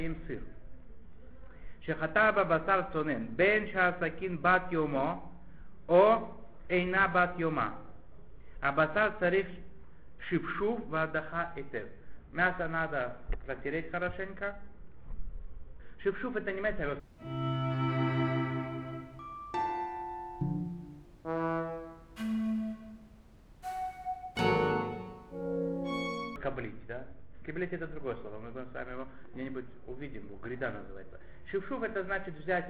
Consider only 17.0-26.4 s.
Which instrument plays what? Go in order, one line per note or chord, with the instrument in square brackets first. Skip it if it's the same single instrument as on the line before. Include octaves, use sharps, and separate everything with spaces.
[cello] C3 E4
[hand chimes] D6
[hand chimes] F4 F#5 [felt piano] A5
[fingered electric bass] D3 F3
[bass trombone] E3
[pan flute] A3
[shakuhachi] F#5
[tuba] G#1 [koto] F#3 F#5 [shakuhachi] A#3 [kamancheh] F#4 A4
[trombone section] F3 C#4 [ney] A#4
[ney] A#3 [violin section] C#6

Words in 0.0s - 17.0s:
им сыр. Шехатаба басар цонен, бен шасакин бат йомо, о эйна бат йома. А басар царих шипшув вадаха этев. Мясо надо протереть хорошенько. Шипшув это не имеется его